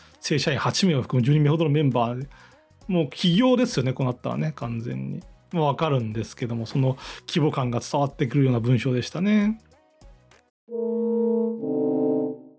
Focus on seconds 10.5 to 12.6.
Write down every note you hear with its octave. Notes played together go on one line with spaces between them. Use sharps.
A3 A#4
B2 D3 C4 D#4 A4